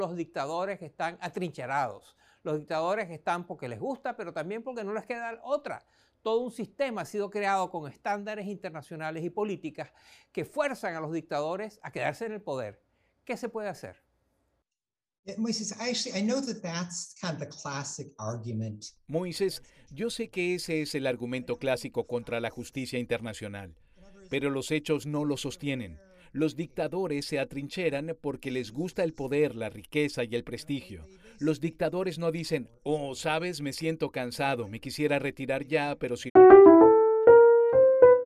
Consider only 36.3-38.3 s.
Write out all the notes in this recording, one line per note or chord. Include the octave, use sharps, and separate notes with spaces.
F#4
G4
E4
A4
A#4
C5
B4